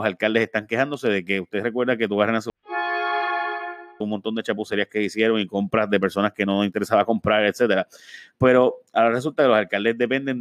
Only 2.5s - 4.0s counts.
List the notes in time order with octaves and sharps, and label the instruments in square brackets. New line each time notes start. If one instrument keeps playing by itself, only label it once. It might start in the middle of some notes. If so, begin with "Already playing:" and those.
[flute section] F4 [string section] G#4 G#5 C#6